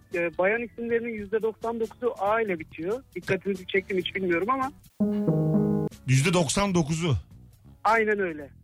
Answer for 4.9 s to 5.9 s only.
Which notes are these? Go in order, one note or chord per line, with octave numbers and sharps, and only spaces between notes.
G#3
D#3
G#3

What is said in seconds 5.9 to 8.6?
%99'u. aynen öyle.